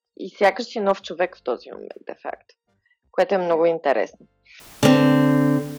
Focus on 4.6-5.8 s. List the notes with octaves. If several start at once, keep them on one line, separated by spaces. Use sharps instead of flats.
D3 C4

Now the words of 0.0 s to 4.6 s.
И сякаш си нов човек в този момент, де факто. Което е много интересно.